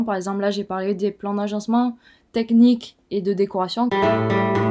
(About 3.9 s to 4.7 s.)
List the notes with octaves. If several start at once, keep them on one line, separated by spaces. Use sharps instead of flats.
G3
A2 A3
G3
A2